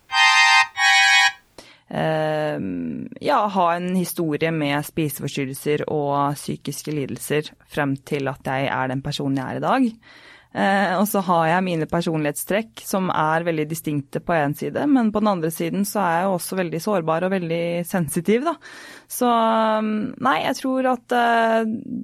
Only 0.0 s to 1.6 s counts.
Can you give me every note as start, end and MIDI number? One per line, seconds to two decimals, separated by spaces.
0.12 0.61 79
0.12 0.61 81
0.12 0.61 82
0.12 0.61 84
0.12 0.61 87
0.12 0.61 91
0.77 1.27 79
0.77 1.27 80
0.77 1.27 83
0.77 1.27 85
0.77 1.27 94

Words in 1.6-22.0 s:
Eh, ja, ha en historie med spiseforstyrrelser og psykiske lidelser frem til at jeg er den personen jeg er i dag. Eh, og så har jeg mine personlighetstrekk som er veldig distinkte på én side, men på den andre siden så er jeg også veldig sårbar og veldig sensitiv, da. Så nei, jeg tror at uh,